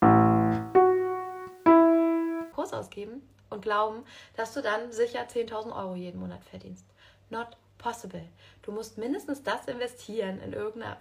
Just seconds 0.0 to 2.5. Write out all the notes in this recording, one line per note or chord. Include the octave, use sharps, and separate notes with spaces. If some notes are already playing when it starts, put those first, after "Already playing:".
A1
F#4
E4